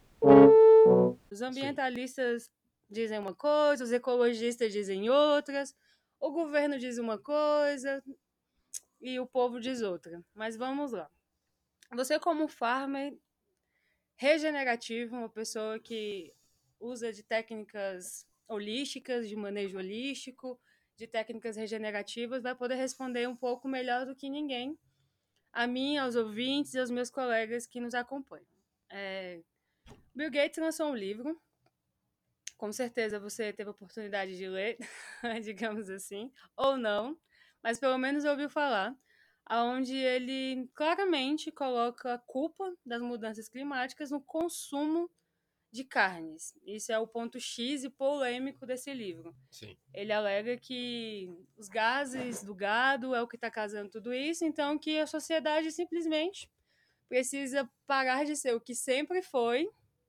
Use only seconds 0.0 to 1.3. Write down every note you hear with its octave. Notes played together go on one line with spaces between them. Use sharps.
C#3 G#3 C#4 A4
B2 F#3 B3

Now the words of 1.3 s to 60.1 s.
Os ambientalistas Sim dizem uma coisa, os ecologistas dizem outras, o governo diz uma coisa e o povo diz outra. Mas vamos lá. Você, como farmer regenerativo, uma pessoa que usa de técnicas holísticas, de manejo holístico, de técnicas regenerativas, vai poder responder um pouco melhor do que ninguém a mim, aos ouvintes e aos meus colegas que nos acompanham. É, Bill Gates lançou um livro com certeza você teve a oportunidade de ler, digamos assim, ou não, mas pelo menos ouviu falar, aonde ele claramente coloca a culpa das mudanças climáticas no consumo de carnes. Isso é o ponto X e polêmico desse livro. Sim. Ele alega que os gases do gado é o que está causando tudo isso, então que a sociedade simplesmente precisa parar de ser o que sempre foi